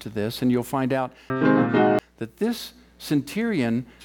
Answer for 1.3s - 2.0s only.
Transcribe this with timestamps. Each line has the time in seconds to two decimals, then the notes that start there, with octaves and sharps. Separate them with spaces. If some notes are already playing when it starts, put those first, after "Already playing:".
Already playing: C3
1.41 D#3 G#3 C4
1.57 A#2
1.74 G#3 D#4 F#4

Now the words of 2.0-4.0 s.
that this centurion